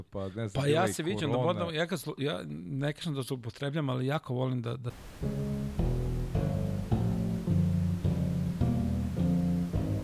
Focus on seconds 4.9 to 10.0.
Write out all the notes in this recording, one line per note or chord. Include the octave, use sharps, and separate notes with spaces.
D2 C#3 F3 G#3
E1 E2 B2
G1 F2 D3
A1 A2 F3 A3
F#2 D3 F3
F2 C#3 E3 G3
E2 B2 G3 A#3
F2 D3 F3
G#1 G2 D#3